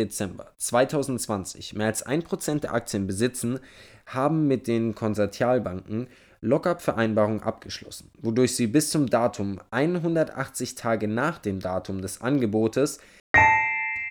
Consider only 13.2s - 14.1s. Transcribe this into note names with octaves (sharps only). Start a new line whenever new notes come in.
A5 A#6 C7 D7 E7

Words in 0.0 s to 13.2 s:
Dezember 2020 mehr als 1% der Aktien besitzen, haben mit den Konsortialbanken Lockup-Vereinbarung abgeschlossen, wodurch sie bis zum Datum 180 Tage nach dem Datum des Angebotes